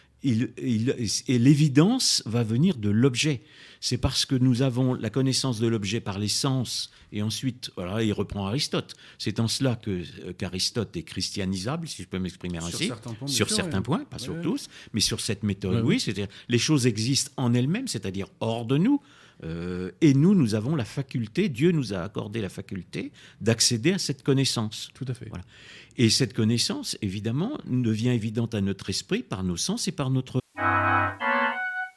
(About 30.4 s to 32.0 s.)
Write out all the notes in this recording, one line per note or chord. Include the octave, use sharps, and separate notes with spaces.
G2 C4 E4 D#5 F#5 G#5
A#3 B3 C#5 A5 B5 C6
F#5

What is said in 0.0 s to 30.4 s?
et l'évidence va venir de l'objet. C'est parce que nous avons la connaissance de l'objet par les sens, et ensuite, voilà, il reprend Aristote. C'est en cela que euh, qu'Aristote est christianisable, si je peux m'exprimer ainsi. Sur certains points, pas sur tous, mais sur cette méthode, oui. C'est-à-dire, les choses existent en elles-mêmes, c'est-à-dire hors de nous. Euh, et nous, nous avons la faculté, Dieu nous a accordé la faculté d'accéder à cette connaissance. Tout à fait. Voilà. Et cette connaissance, évidemment, devient évidente à notre esprit par nos sens et par notre